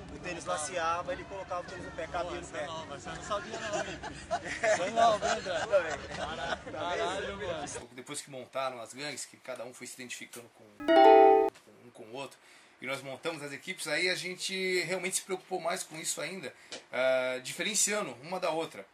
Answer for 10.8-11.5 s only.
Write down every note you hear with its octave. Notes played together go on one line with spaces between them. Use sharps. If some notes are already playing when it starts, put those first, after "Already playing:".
Already playing: D4
E4 E5
G4 G5
A4 A5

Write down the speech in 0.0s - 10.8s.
o tênis laceava, ele colocava o tênis no pé, cabia no pé. Não, mas você não sabia não, hein? Foi não, viu, André? Tá Caralho, mano. Depois que montaram as gangues, que cada um foi se identificando com,